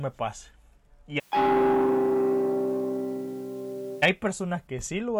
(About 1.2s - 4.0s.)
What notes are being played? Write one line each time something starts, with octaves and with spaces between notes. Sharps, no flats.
C3 D#3 G3 G#5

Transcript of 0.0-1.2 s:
me pase. Y